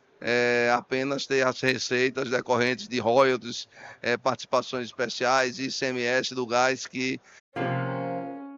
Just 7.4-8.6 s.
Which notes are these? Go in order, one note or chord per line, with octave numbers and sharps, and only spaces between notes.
C3 F3 A#3 C#4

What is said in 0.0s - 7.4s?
é, apenas ter as receitas decorrentes de royalties, é, participações especiais e ICMS do gás que